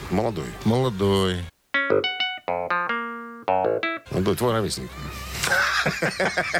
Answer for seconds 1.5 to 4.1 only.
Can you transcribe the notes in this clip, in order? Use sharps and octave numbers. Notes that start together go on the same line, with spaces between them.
C#4
G1
F#5
F#5
F2
F3
A#3
F#2
A1
E4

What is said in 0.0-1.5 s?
Молодой. молодой.